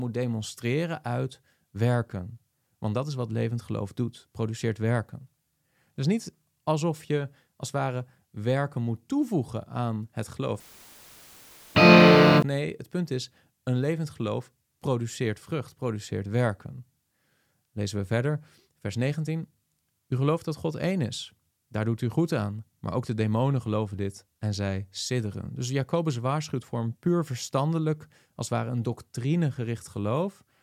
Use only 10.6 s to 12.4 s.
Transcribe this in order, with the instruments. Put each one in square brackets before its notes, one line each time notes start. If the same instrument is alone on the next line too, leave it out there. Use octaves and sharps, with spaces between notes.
[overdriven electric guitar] D3 D#5 [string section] F3 A3